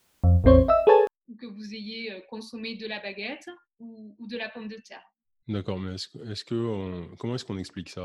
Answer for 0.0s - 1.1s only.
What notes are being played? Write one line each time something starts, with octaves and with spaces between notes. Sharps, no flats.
F2
A1 E2 C4 C5 C#5
D#5 E5 E6
G#4 A4 B4 C#5 G#5 A5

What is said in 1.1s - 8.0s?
ou que vous ayez euh, consommé de la baguette ou, de la pomme de terre. D'accord, mais est-ce, est que comment est-ce qu'on explique ça?